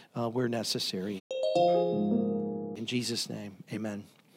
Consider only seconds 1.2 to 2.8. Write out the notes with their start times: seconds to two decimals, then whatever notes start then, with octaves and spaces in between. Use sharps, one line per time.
1.31 C5
1.43 D#5
1.55 F3 C5 F5
1.74 G#4
1.92 G#2
2.11 A#3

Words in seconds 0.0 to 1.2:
uh, where necessary.